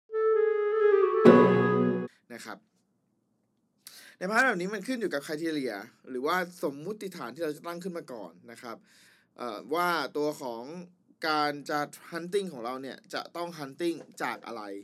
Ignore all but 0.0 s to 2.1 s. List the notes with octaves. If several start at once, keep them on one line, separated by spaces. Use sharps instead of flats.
A4
G#4
A4
G#4
G4
F#4
A4
B2 F#3 B3 G#4
G#4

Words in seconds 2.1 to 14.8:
นะครับ ใน part แบบนี้มันขึ้นอยู่กับ criteria หรือว่าสมมุติฐานที่เราจะตั้งขึ้นมาก่อนนะครับว่าตัวของการจะ hunting ของเราเนี่ยจะต้อง hunting จากอะไร